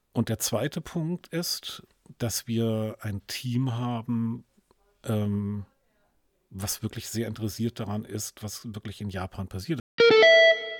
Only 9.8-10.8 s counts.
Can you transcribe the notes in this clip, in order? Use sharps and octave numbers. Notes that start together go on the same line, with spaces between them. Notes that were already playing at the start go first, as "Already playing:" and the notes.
A#4
A4
E5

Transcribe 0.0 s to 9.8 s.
und der zweite Punkt ist, dass wir ein Team haben, ähm, was wirklich sehr interessiert daran ist, was wirklich in Japan passiert.